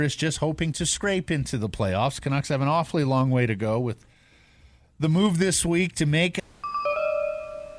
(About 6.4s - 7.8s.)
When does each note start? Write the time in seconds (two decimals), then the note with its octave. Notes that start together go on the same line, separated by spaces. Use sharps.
6.64 D6
6.74 D6
6.85 D5
6.96 D#5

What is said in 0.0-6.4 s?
is just hoping to scrape into the playoffs. Canucks have an awfully long way to go with the move this week to make